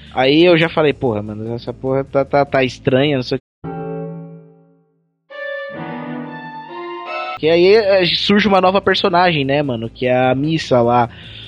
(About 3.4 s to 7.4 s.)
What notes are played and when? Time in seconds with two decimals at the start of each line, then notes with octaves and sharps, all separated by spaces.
3.64 E3 C#4 G4 A4
5.31 C#5 D5
5.72 D#3 E3 B3 D4
6.25 A5
6.65 F4 A#5
7.06 D#5 F5 F#5 E6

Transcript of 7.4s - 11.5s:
que. Aí eh, surge uma nova personagem, né, mano, que é a Missa lá.